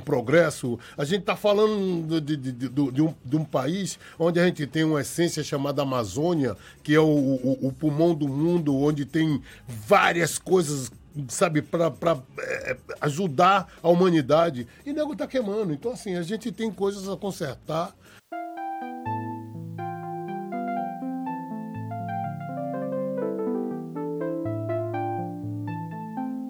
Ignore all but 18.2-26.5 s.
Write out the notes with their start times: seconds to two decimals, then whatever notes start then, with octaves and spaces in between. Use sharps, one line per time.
18.32 E4 F5
18.57 E4 G5
18.81 B3 G5
19.05 A2 A5
19.30 A2
19.54 E3
19.78 F4 G5
20.03 F4
20.28 G3 G5
20.52 B3 F5
20.68 F5
20.76 F3 G5
21.02 C4
21.26 E3 A5
21.51 A3
21.74 A2 A5
21.91 F5
22.00 F3
22.08 G5
22.24 D3 F5
22.40 F5
22.49 C4
22.57 D5
22.73 G3 C5
22.82 D5
22.92 C5
22.98 G3
23.17 B4
23.22 E4 A4
23.39 A4
23.46 B3
23.54 G4
23.71 E3 G4
23.95 D4 A4
24.20 E4 C5
24.45 A2 E5
24.69 F4 E5
24.93 D4 G5
25.18 F3
25.43 A2
25.67 E3 A5
25.91 A3 A5
26.17 C4 G5